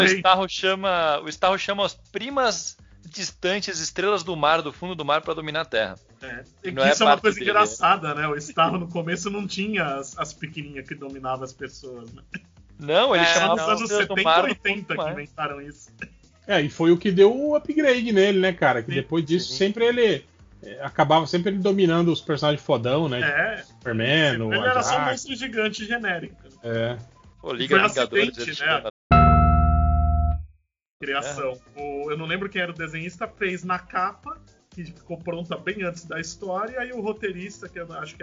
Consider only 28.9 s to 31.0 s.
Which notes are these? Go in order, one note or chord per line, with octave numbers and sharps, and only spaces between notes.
A#1 D#2 F5 E6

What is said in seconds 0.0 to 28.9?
Starro chama. O Starro chama as primas distantes estrelas do mar, do fundo do mar, para dominar a Terra. É. E Não que é isso é uma parte coisa dele, engraçada, né? O Starro no começo não tinha as, as pequenininhas que dominavam as pessoas, né? Não, ele É, chamava nos as anos estrelas do 70 mar e do fundo 80 do que inventaram isso. É, e foi o que deu o upgrade nele, né, cara? Que Sim, depois disso sim. sempre ele é, acabava sempre ele dominando os personagens fodão, né? É, Tipo, Superman, o ele era só um monstro gigante genérico. É. Pô, E Liga foi acidente, né, a Terra.